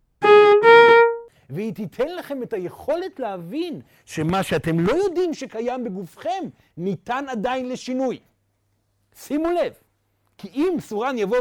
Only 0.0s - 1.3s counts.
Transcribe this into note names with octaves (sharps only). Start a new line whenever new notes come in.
G#4
A#4